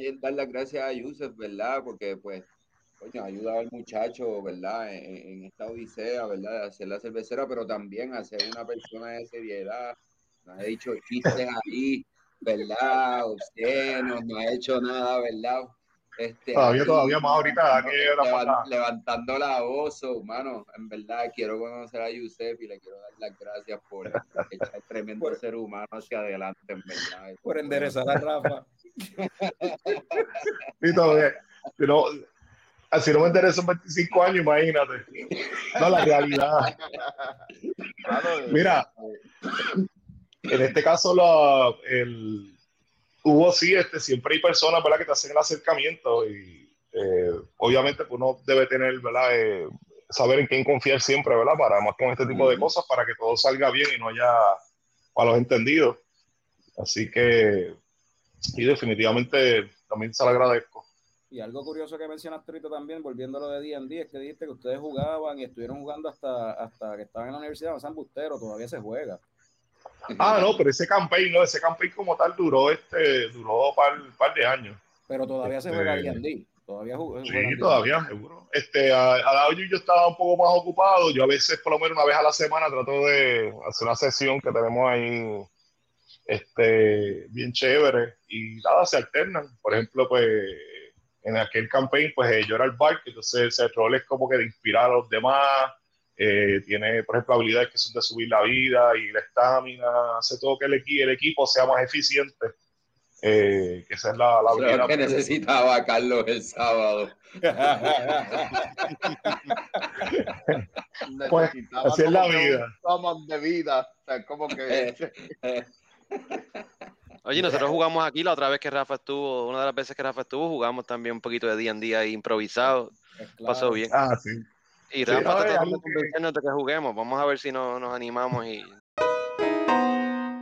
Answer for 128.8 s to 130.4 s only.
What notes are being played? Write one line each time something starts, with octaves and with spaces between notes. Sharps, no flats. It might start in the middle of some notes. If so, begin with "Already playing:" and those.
B4 D#5
D#4 E4 G#4
B3 C5 A#5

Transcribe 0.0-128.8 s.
dar las gracias a Yusef, ¿verdad? Porque pues coño, ayuda al muchacho, ¿verdad? En, esta odisea, ¿verdad? De hacer la cervecera, pero también a ser una persona de seriedad. No ha dicho chistes ahí, ¿verdad? Usted no, ha hecho nada, ¿verdad? Este, todavía, todavía más ahorita. levantando la voz, hermano. En verdad, quiero conocer a Yusef y le quiero dar las gracias por echar tremendo ser humano hacia adelante, en verdad. Por enderezar a Rafa. y todavía, pero Así no me interesa 25 años, imagínate. No, la realidad. Mira, en este caso la, el, hubo sí, este, siempre hay personas ¿verdad? que te hacen el acercamiento y eh, obviamente pues uno debe tener, ¿verdad? Eh, saber en quién confiar siempre, ¿verdad? Para más con este tipo de cosas, para que todo salga bien y no haya malos entendidos. Así que, y definitivamente también se lo agradezco. Y algo curioso que mencionaste ahorita también, volviendo a lo de D&D, es que dijiste que ustedes jugaban y estuvieron jugando hasta, hasta que estaban en la universidad, de San Bustero, todavía se juega. Ah, no, pero ese campaign, no, ese campaign como tal duró este, duró un par, de años. Pero todavía se juega D&D. Todavía Sí, todavía, seguro. Este, a, a yo estaba un poco más ocupado. Yo a veces, por lo menos una vez a la semana, trato de hacer una sesión que tenemos ahí este, bien chévere. Y nada, se alternan. Por ejemplo, pues en aquel campaign, pues eh, yo era el barco, entonces ese rol es como que de inspirar a los demás. Eh, tiene, por ejemplo, habilidades que son de subir la vida y la estamina, hace todo que el, el equipo sea más eficiente. Eh, que esa es la, la habilidad que necesitaba Carlos el sábado. pues, así es la vida. Somos de vida, o sea, como que Oye, nosotros jugamos aquí la otra vez que Rafa estuvo, una de las veces que Rafa estuvo, jugamos también un poquito de día en día improvisado. Pasó bien. Ah, sí. Y Rafa está convenciendo de que juguemos. Vamos a ver si no, nos animamos y